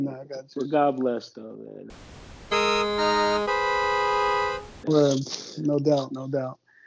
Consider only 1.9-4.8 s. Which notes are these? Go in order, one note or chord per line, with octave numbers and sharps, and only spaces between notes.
G#3 A#4 D#6 E6
D#4 A#5 F6
G#4 B4 C5 B5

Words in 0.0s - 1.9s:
Nah, I got you. but God bless though, man.